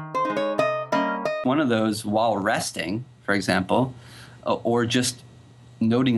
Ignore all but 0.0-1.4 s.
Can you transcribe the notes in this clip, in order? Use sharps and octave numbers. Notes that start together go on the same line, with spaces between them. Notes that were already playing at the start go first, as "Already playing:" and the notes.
Already playing: D#3
C5
G#3 D#4
C#5
C3 D#5
G3 A#3 C#4 D#5
D#5